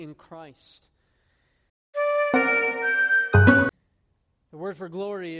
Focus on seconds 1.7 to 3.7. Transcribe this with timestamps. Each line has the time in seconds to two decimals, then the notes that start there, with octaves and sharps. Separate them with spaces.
1.95 D5
2.34 C4 A#4 F#5
2.83 G6
3.33 G2 G#4 D#6 F#6
3.47 B3 C#4 C#6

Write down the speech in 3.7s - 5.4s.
The word for glory